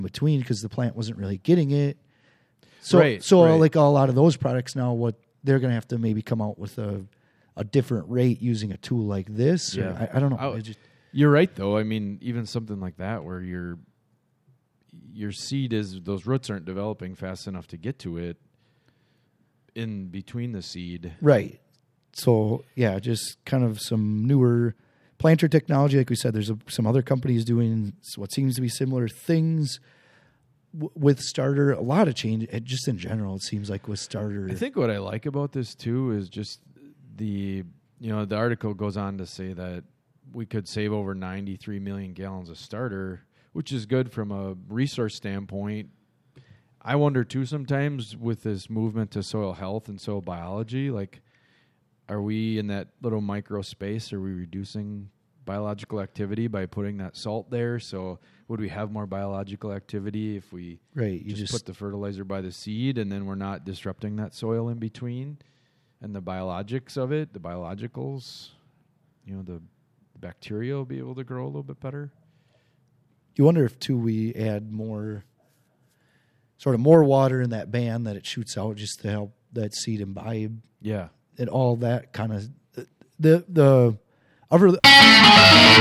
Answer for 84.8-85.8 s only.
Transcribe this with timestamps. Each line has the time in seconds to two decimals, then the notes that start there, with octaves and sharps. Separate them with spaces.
84.85 C#4
85.01 A3
85.24 G#3 G#5
85.36 F#3 E5
85.51 A#3 D#4
85.65 A2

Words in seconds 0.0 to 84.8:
between because the plant wasn't really getting it? So, Right, so right. like a lot of those products now, what they're gonna have to maybe come out with a a different rate using a tool like this. or Yeah. I, I don't know. I- I just, You're right, though. I mean, even something like that, where your your seed is those roots aren't developing fast enough to get to it in between the seed. Right. So yeah, just kind of some newer planter technology, like we said, there's a, some other companies doing what seems to be similar things w- with starter. A lot of change, just in general. It seems like with starter. I think what I like about this too is just the you know the article goes on to say that we could save over 93 million gallons of starter, which is good from a resource standpoint. I wonder too sometimes with this movement to soil health and soil biology, like are we in that little micro space? Are we reducing biological activity by putting that salt there? So would we have more biological activity if we right. You just, just, put the fertilizer by the seed and then we're not disrupting that soil in between and the biologics of it, the biologicals, you know, the bacteria will be able to grow a little bit better. you wonder if too we add more, sort of more water in that band that it shoots out just to help that seed imbibe Yeah. and all that kind of the the other